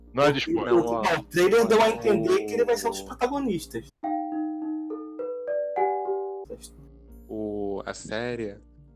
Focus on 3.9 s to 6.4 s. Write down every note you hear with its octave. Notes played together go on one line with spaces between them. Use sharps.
D#4 F5 G5
D#4
D#4
A4
B4
D5
G4 F#5 G#5
G4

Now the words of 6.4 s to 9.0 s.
da história. o, a série